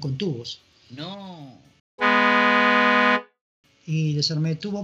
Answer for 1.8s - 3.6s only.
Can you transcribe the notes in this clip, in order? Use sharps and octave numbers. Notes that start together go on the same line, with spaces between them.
G#3 B3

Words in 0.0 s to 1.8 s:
con tubos. No.